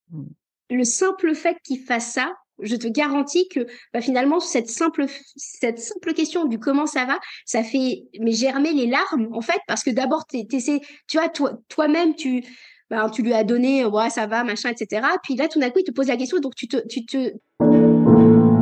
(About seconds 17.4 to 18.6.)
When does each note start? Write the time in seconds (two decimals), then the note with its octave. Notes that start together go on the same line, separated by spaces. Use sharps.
17.60 E3 A#3 D4 A4
18.04 A2 E3 A#3 F4 A4